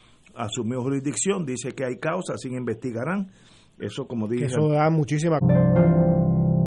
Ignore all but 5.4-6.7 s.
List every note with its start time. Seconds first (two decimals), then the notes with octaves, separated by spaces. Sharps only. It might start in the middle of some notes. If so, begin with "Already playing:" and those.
Already playing: C2 G2 C3 F3 C4 E4
5.49 D5
5.55 C5
5.75 C3 E3 G3 C4 F4 C5